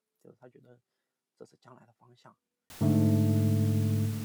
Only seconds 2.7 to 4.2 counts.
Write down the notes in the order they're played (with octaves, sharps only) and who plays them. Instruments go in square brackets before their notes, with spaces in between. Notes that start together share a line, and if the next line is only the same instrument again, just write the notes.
[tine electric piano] G#2 D3 A3